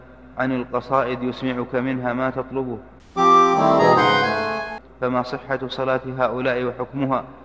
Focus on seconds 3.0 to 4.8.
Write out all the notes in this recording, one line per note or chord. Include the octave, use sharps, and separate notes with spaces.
F3 C4 G4 D6
D#3 G3 A3 C4 E4
G#2 B2 E3 G#4 A#5
G#2 C#3 B4 F#5 C6 G6
A3 G#5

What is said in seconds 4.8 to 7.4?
فما صحة صلاة هؤلاء وحكمها؟